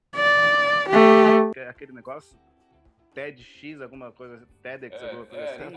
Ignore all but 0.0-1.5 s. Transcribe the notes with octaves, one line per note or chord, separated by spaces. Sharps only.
D5
A3 G4